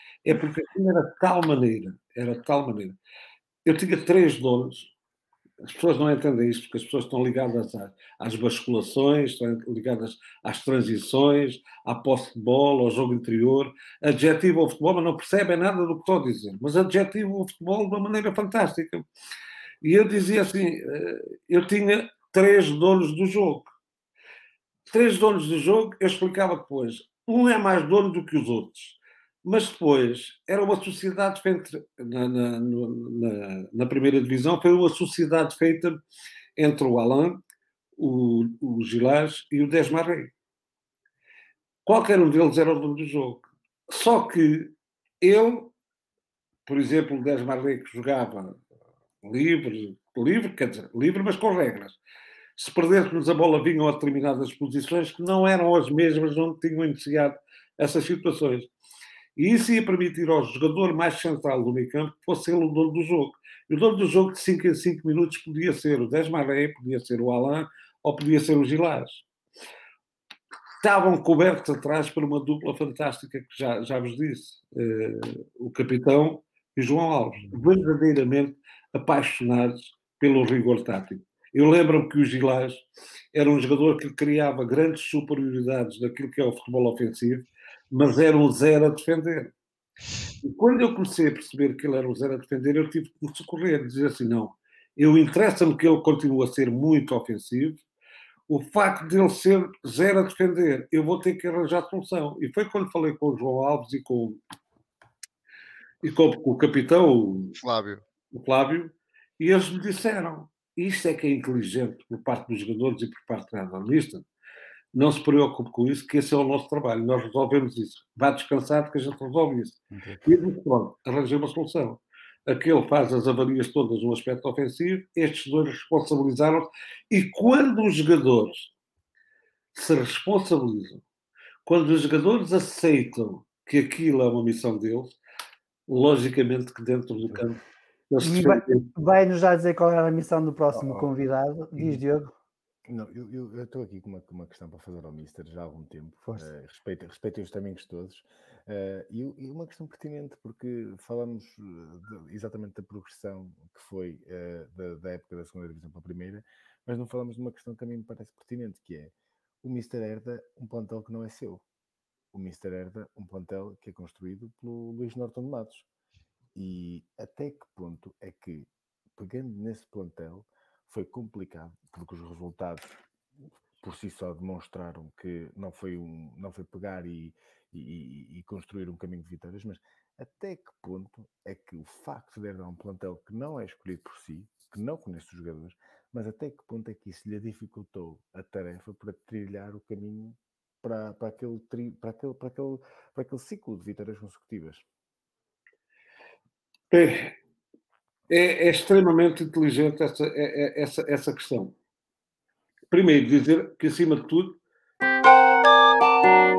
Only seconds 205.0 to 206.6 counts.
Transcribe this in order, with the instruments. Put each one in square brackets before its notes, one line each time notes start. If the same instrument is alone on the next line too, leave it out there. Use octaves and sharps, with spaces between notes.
[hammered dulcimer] C4 [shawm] G4
[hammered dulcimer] A#4 [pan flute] C5 [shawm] F#5 [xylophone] G5 C6
[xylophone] D5 G#6 [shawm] G#5 [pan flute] D6
[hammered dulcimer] F#5 [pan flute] A5 [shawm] D6
[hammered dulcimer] F#3 [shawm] D4